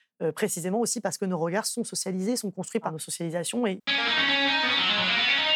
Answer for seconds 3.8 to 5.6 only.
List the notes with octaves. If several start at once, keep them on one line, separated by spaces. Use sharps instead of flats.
C#4
A#3
D#4
C#4
C#4
D#4
B3
C#4
F#3
G#3
F#3
A#3
B3
C#4
D#4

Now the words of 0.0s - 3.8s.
euh, précisément aussi parce que nos regards sont socialisés, sont construits par nos socialisations et,